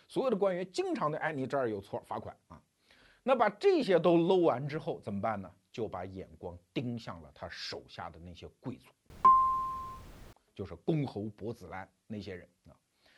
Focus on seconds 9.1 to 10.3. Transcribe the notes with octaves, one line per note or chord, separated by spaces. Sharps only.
C6